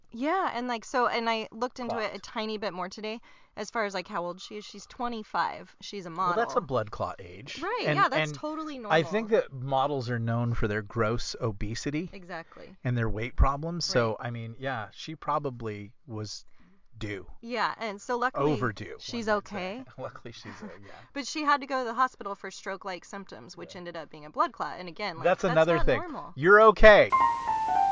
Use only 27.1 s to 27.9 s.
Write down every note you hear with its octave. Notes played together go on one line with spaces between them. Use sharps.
C6
A#5
A5
F#5
G5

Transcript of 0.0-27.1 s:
Yeah, and like so, and I looked into it a tiny bit more today, as far as like how old she is. She's 25. She's a model. Well, that's a blood clot age. Right. And- yeah, that's totally normal. I think that models are known for their gross obesity. Exactly. and their weight problems. So I mean, yeah, she probably was due, Yeah, and so luckily overdue. she's one might say. okay. Luckily, she's uh, yeah. But she had to go to the hospital for stroke-like symptoms, which ended up being a blood clot. And again, like, that's another not thing. Normal. You're okay.